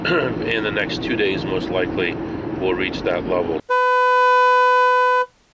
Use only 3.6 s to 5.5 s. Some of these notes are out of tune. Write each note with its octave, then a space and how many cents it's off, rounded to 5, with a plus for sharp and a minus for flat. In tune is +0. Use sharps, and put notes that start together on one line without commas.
B4 +25